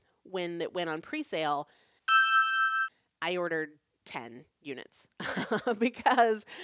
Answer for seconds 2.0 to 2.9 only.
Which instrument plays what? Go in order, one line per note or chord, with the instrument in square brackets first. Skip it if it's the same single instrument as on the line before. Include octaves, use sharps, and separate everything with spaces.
[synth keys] E6 G6